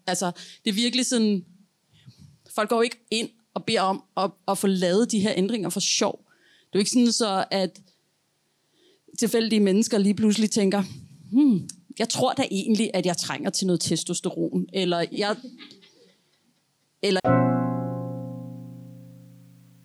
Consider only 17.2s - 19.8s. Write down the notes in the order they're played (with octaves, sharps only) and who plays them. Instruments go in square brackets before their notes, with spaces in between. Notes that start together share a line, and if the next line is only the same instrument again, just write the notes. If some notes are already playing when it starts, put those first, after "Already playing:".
[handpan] B2 F3 C#4 C5 E5 F#5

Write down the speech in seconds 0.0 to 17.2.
altså, det er virkelig sådan, folk går ikke ind og beder om at, at få lavet de her ændringer for sjov. Det er jo ikke sådan så, at tilfældige mennesker lige pludselig tænker, hmm, jeg tror da egentlig, at jeg trænger til noget testosteron, eller jeg, eller